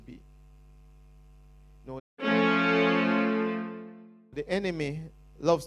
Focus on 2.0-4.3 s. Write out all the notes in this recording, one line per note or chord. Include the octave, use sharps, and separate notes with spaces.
F3 A3 C#4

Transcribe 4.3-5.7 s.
the enemy loves